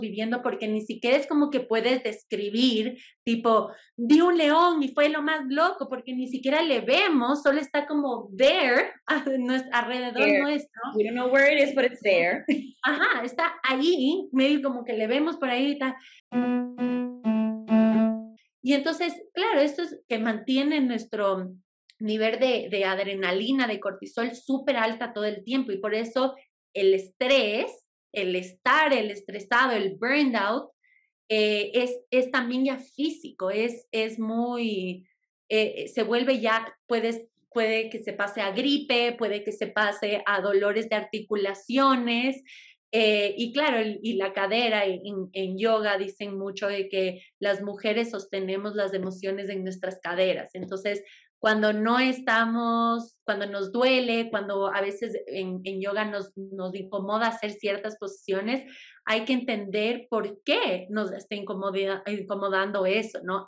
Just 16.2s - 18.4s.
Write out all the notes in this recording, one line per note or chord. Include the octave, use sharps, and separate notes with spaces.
B3
B3
A3
A3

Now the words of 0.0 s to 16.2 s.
viviendo, porque ni siquiera es como que puedes describir, tipo, vi un león y fue lo más loco, porque ni siquiera le vemos, solo está como there, alrededor nuestro. We don't know where it is, but it's there. Ajá, está ahí, medio como que le vemos por ahí y tal.